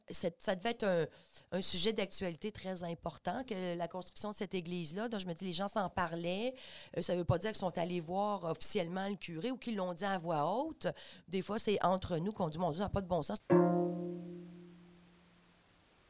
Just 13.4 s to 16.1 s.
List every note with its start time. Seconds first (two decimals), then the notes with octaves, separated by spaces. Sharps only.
13.50 F3 D#4 F4 C#5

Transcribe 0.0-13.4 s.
Ça devait être un, un sujet d'actualité très important, que la construction de cette église-là. Donc, je me dis, les gens s'en parlaient. Euh, ça ne veut pas dire qu'ils sont allés voir officiellement le curé ou qu'ils l'ont dit à voix haute. Des fois, c'est entre nous qu'on dit, mon Dieu, ça n'a pas de bon sens,